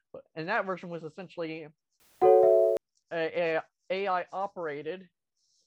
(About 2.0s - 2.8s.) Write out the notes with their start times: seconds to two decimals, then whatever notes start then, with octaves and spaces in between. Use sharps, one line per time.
2.22 F#4 A4 C#5 F#5
2.43 E5